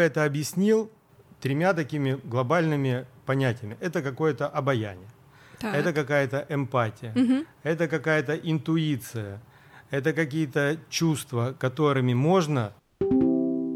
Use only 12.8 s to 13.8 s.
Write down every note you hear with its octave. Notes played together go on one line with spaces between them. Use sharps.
G4
C4
E4